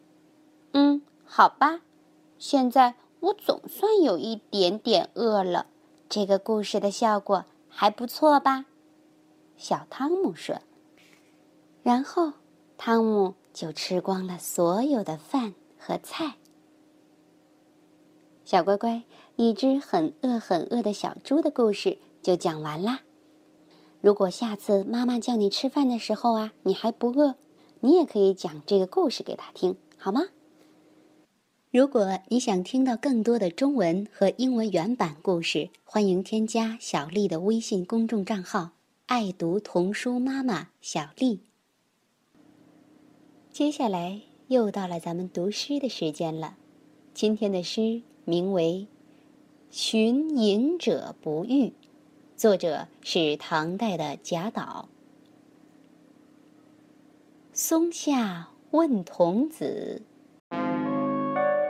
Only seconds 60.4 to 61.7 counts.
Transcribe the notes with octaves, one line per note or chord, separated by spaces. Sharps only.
G#1 F3
C#5
D5 F#5